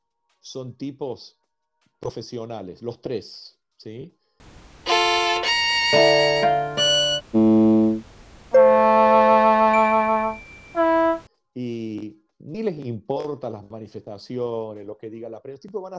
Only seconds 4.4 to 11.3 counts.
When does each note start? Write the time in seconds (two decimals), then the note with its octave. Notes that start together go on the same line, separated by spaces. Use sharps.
4.86 F4 A4
5.45 A#5 C#7
5.93 D3 E4
6.42 F4 G5
6.77 D5 F#6
7.34 A2
8.54 A3 C5
9.73 D7
10.76 E4